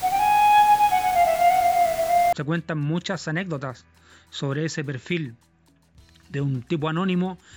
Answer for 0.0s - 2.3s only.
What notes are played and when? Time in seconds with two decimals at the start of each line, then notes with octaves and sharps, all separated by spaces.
0.02 F#5
0.11 G5
0.19 G#5
0.67 G#5
0.78 G#5
0.91 F#5
1.02 F#5
1.14 F5
1.26 E5
1.38 F5
1.50 F#5
1.62 F5
1.73 F5
1.85 E5
1.98 E5
2.09 F5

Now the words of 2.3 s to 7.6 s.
se cuentan muchas anécdotas sobre ese perfil de un tipo anónimo